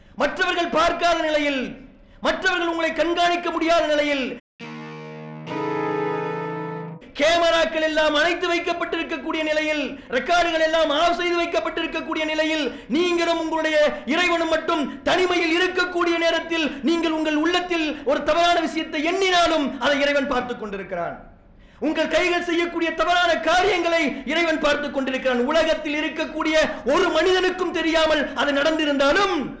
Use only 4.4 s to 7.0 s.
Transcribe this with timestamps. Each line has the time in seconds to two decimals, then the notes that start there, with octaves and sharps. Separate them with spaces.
4.61 D#3 A#3
5.47 C#3 E3 D#4 G#4 A4 B4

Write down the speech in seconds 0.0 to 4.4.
மற்றவர்கள் பார்க்காத நிலையில் மற்றவர்கள் உங்களை கண்காணிக்க முடியாத நிலையில்